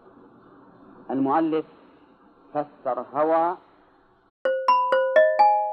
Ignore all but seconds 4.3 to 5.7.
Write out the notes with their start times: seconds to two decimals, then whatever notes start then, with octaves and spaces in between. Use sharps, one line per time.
4.45 C5
4.68 B5
4.92 C5
5.16 D#5
5.39 G#5